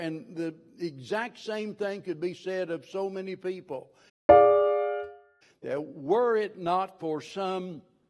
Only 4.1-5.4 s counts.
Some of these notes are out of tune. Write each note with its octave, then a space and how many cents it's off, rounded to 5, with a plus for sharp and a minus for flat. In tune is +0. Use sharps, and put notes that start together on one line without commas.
G#4 -15 D5 +0 F5 +20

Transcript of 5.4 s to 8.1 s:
That were it not for some